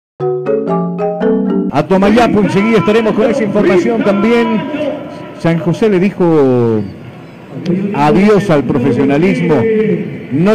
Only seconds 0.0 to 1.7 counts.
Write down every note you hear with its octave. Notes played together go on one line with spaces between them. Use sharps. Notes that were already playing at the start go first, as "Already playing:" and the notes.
D3 F#4 B4 F#5
A3 C#4 G#4 A4 C#5
F3 G4 E5 G#5 D6
G#4 D#5 G5
G3 A#3 C4 A4 B4
F#3 A#3 D4 G4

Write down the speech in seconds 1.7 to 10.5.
a Tomayapo. Enseguida estaremos con esa información también. San José le dijo adiós al profesionalismo. No